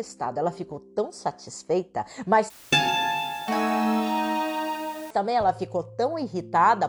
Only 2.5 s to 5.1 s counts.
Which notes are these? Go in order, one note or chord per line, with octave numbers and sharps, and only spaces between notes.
F5 G#5 A5
A3 D#4 F#4 G#5 E6
A#5